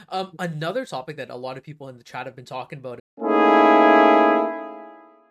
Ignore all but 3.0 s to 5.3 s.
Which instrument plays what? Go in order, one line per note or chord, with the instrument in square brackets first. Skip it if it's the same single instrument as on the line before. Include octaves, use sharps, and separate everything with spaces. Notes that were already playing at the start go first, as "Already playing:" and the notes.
[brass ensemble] A3 A#3 C#4 D#4 E4 G#4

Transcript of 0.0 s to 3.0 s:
Um, another topic that a lot of people in the chat have been talking about